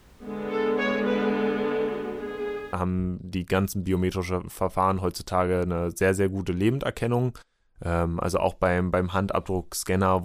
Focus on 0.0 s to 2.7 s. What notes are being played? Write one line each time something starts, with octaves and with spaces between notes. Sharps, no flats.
D3 G#3 B3
A4
C#5
B4
A4
A4
F#4
G#4